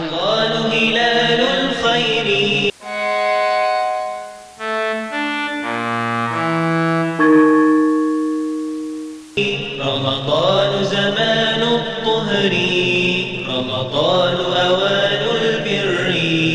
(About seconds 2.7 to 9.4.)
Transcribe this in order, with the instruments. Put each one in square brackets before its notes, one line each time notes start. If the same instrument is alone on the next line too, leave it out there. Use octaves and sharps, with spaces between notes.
[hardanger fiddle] G#3 F#5
[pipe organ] A3
D4
A#2
E3
[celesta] D#4 A#4 C#6 G#6 A6